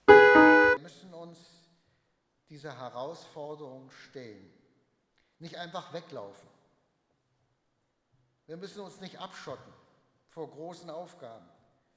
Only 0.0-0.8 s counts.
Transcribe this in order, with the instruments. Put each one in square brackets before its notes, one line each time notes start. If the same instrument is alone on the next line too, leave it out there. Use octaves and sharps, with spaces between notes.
[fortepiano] G#4 [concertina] B4
[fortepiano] D#4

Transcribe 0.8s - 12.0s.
müssen uns dieser Herausforderung stellen. Nicht einfach weglaufen. Wir müssen uns nicht abschotten vor großen Aufgaben.